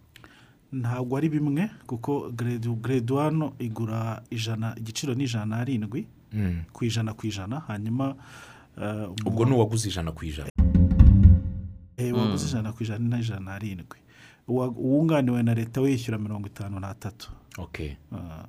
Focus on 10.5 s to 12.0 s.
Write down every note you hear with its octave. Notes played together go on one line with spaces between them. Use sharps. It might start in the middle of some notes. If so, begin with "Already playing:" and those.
F2
F2
F2
A2
G2
F2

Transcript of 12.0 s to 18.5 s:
Eh, uwaguze ijana ku ijana ni ijana n'arindwi Uwa- uwunganiwe na leta we yishyura mirongo itanu n'atatu. Ok.